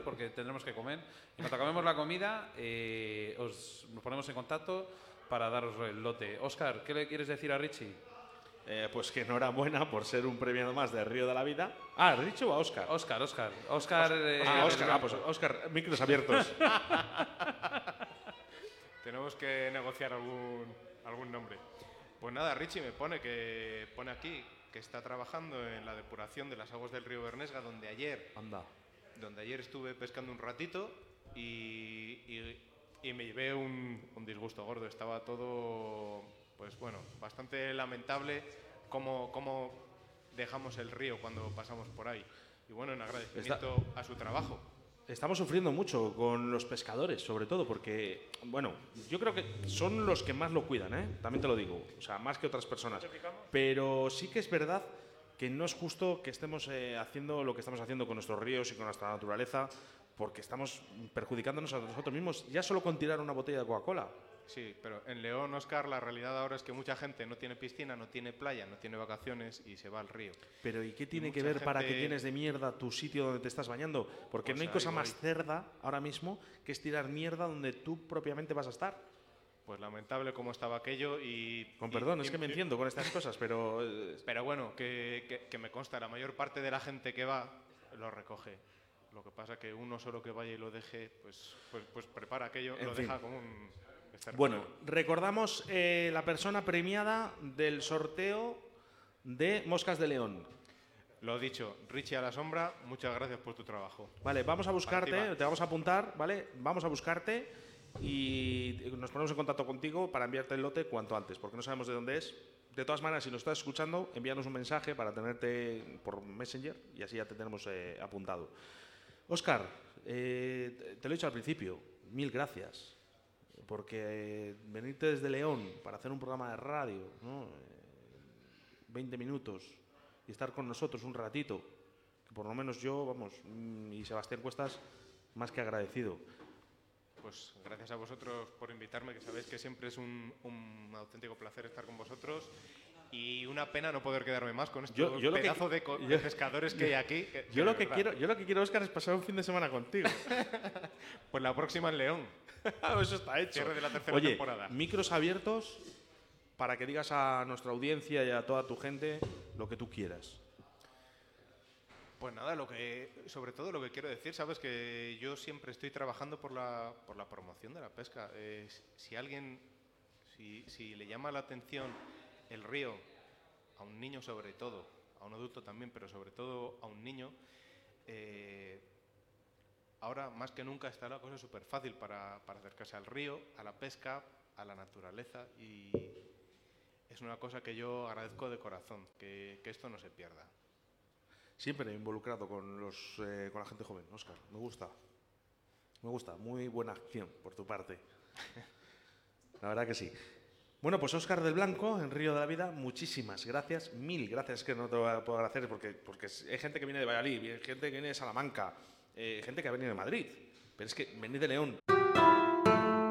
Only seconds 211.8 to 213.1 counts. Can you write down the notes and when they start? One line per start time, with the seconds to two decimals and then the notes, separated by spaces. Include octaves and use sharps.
211.88 F#4 G4
212.15 E4 F4 E5
212.66 A3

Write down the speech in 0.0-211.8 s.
porque tendremos que comer. En cuanto acabemos la comida, eh, os nos ponemos en contacto para daros el lote. Oscar, ¿qué le quieres decir a Richie? Eh, pues que enhorabuena por ser un premiado más de Río de la Vida. Ah, ¿Richie o a Oscar? Oscar, Oscar. Oscar. eh, ah, Oscar. Ah, pues Oscar, micros abiertos. Tenemos que negociar algún, algún nombre. Pues nada, Richie me pone que pone aquí que está trabajando en la depuración de las aguas del río Bernesga, donde ayer, Anda. donde ayer estuve pescando un ratito y, y- y me llevé un, un disgusto gordo. Estaba todo, pues bueno, bastante lamentable cómo, cómo dejamos el río cuando pasamos por ahí. Y bueno, en agradecimiento a su trabajo. Estamos sufriendo mucho con los pescadores, sobre todo, porque, bueno, yo creo que son los que más lo cuidan, ¿eh? También te lo digo, o sea, más que otras personas. Pero sí que es verdad que no es justo que estemos eh, haciendo lo que estamos haciendo con nuestros ríos y con nuestra naturaleza, porque estamos perjudicándonos a nosotros mismos, ya solo con tirar una botella de Coca-Cola. Sí, pero en León, Oscar, la realidad ahora es que mucha gente no tiene piscina, no tiene playa, no tiene vacaciones y se va al río. Pero ¿y qué tiene Y que ver para que gente- llenes de mierda tu sitio donde te estás bañando? Porque Pues no hay ahí cosa voy. más cerda ahora mismo que es tirar mierda donde tú propiamente vas a estar. Pues lamentable cómo estaba aquello y... Con perdón, y- es que me enciendo con estas cosas, pero eh, Pero bueno, que, que- que me consta, la mayor parte de la gente que va lo recoge. Lo que pasa que uno solo que vaya y lo deje, pues, pues, pues prepara aquello, En lo fin. deja como un... Bueno, recordamos eh, la persona premiada del sorteo de Moscas de León. Lo dicho, Richie a la sombra, muchas gracias por tu trabajo. Vale, vamos a buscarte, Activa. te vamos a apuntar, ¿vale? Vamos a buscarte y nos ponemos en contacto contigo para enviarte el lote cuanto antes, porque no sabemos de dónde es. De todas maneras, si nos estás escuchando, envíanos un mensaje para tenerte por Messenger y así ya te tenemos eh, apuntado. Óscar, eh, te lo he dicho al principio, mil gracias, porque eh, venirte desde León para hacer un programa de radio, ¿no? Eh, 20 minutos y estar con nosotros un ratito, que por lo menos yo, vamos, mm, y Sebastián Cuestas, más que agradecido. Pues gracias a vosotros por invitarme, que sabéis que siempre es un, un auténtico placer estar con vosotros. Y una pena no poder quedarme más con Yo- yo lo que- pedazo de, de yo- pescadores que hay aquí. que- Yo lo, que quiero, yo lo que quiero, Óscar, es pasar un fin de semana contigo. Pues la próxima en León. Eso está hecho. Cierre de la tercera Oye, temporada. micros abiertos para que digas a nuestra audiencia y a toda tu gente lo que tú quieras. Pues nada, lo que, sobre todo lo que quiero decir, sabes que yo siempre estoy trabajando por la, por la promoción de la pesca. Eh, si alguien, si, si le llama la atención el río, a un niño sobre todo, a un adulto también, pero sobre todo a un niño, eh, ahora más que nunca está la cosa súper fácil para, para acercarse al río, a la pesca, a la naturaleza y es una cosa que yo agradezco de corazón, que, que esto no se pierda. Siempre involucrado con, los, eh, con la gente joven, Óscar. Me gusta. Me gusta. Muy buena acción por tu parte. La verdad que sí. Bueno, pues Óscar del Blanco, en Río de la Vida, muchísimas gracias, mil gracias, que no te voy a poder agradecer porque, porque hay gente que viene de Valladolid, hay gente que viene de Salamanca, eh, gente que ha venido de Madrid, pero es que venir de León